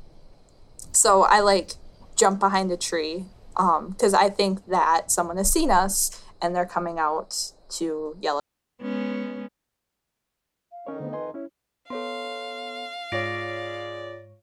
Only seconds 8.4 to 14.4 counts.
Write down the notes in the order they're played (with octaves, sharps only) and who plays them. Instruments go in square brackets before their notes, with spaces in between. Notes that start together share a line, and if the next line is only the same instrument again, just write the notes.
[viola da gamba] G#3 B3 C#4
[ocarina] F5
[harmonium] F2 D#3 D#4 [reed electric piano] C#4 A#4 C#5
[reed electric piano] D3 A3 B3 [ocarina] C5
[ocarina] B4 [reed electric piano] D#5 G#5 C6
[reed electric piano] C#4 E4 [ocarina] C#5
[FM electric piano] B3 [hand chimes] A4 C#5 C6 [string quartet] F5
[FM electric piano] G#2 C#5 [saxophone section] G#3 D5 [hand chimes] F4 A#6 D7